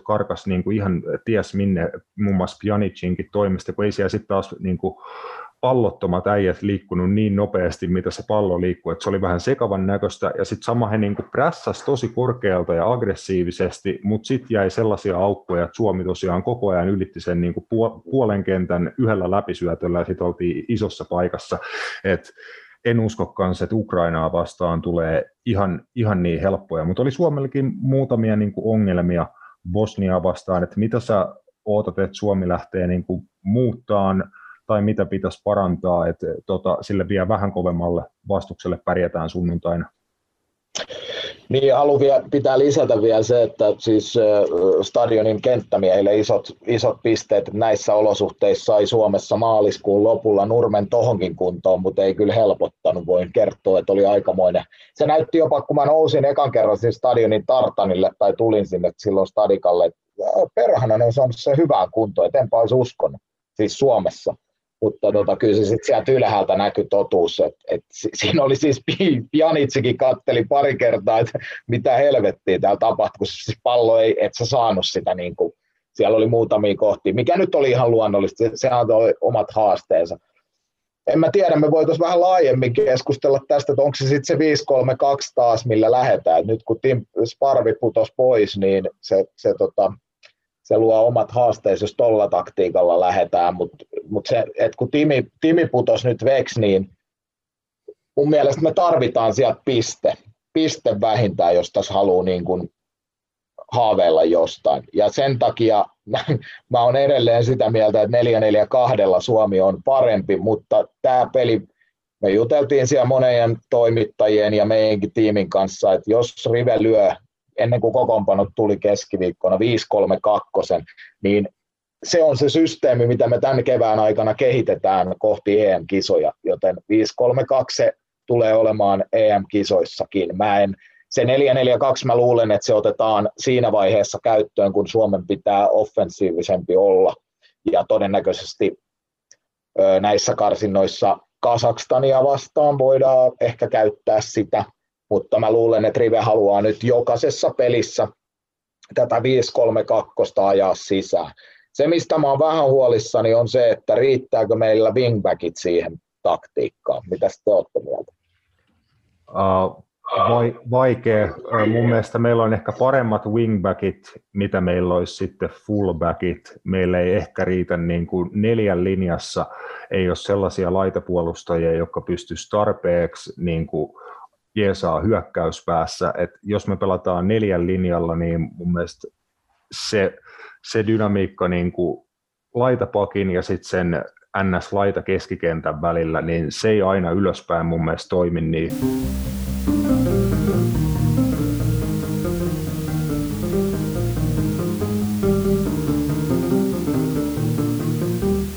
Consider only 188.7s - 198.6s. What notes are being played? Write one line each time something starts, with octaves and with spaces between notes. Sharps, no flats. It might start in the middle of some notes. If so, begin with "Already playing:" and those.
Already playing: D3 C4
C3
C2
C2
C2
G#2 D4
D4
A#1 C4
F3
A#1 G3
G#2 D#3
G3
A#2 F3
C2 D#3
A#2 D#3
C2 C4
D#3
A#1 D3
A#1 D#3
G#2 D#3
G#2 D#3
F1 F3
F3
F1 D#3
F1 D#3
D#2 D#3
G#1 D3
G#2
F3
G#1 G3
G#2 D#3
A#1 F3
A#1 D#3
G#2 D#3
G#2 F3
G#2 G#3
G#2
G#1 G3
G#1 G3
D2 D#3
D2 D3
D2 D#3
C3 F3
F3
C3 G3
D2 F3
D3
C3 D#3
D2 D3
A#2 D#3
A#2 D3
A#2 D#3
A#2 F3
D2 G3